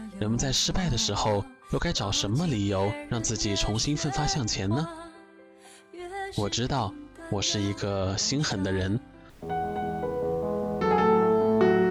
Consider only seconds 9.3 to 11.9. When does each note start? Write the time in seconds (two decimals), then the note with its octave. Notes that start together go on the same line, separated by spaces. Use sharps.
9.42 E2
9.49 F#5
9.63 G#3
9.76 F#5
9.82 E2
10.03 C#3 B4
10.22 E2
10.42 G#3
10.62 E2
10.81 F#3 A4
10.91 G#4
10.98 A2 A4
11.21 A3
11.41 A2
11.61 F#3 F#4